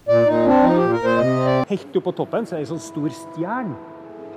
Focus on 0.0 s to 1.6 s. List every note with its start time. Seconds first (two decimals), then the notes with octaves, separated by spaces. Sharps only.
0.08 A#2 D5
0.26 A#2 D#4
0.45 C4 D4
0.63 F3 D#4
0.77 A#2 G4
0.91 A#4
0.99 A#2
1.04 C5
1.17 C3 D#5
1.36 C4
1.46 D5